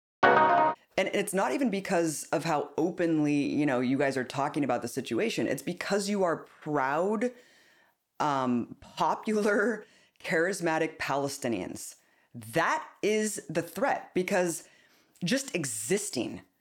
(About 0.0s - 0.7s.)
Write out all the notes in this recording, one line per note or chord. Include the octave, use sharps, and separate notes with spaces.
C#2 B2 A#3 F#4
D#4
F4
D#4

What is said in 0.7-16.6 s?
And it's not even because of how openly, you know, you guys are talking about the situation. It's because you are proud, um, popular, charismatic Palestinians. That is the threat because just existing,